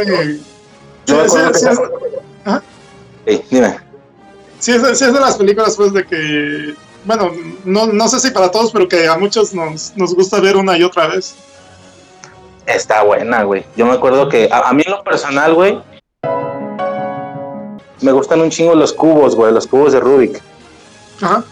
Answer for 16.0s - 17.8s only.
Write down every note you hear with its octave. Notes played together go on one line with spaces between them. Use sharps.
C#3 B4 E5
C#3
G#3
G#3 C#5 F#5
C#3
C#3
C#3
G#3